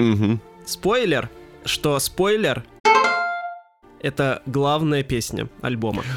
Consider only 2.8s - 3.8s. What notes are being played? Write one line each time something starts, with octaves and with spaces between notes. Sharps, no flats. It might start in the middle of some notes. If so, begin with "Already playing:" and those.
A4
C5
F5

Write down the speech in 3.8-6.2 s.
это главная песня альбома.